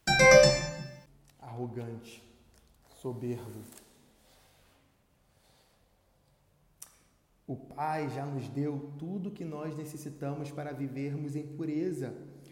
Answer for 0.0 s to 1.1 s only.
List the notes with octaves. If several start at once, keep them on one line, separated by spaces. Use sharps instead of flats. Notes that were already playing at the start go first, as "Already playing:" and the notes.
G5
C5
D5
A5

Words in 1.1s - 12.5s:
arrogante, soberbo. O Pai já nos deu tudo que nós necessitamos para vivermos em pureza.